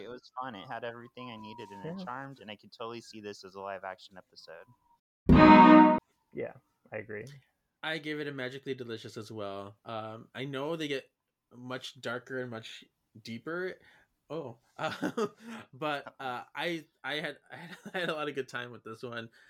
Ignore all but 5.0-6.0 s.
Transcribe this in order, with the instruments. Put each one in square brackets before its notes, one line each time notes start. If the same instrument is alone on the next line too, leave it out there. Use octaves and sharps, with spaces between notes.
[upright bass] A#3
[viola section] F#3 B3 D#4 [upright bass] G#3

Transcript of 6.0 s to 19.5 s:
yeah, I agree. I gave it a magically delicious as well. Um, I know they get much darker and much deeper. Oh, uh, but uh, I I had I had a lot of good time with this one.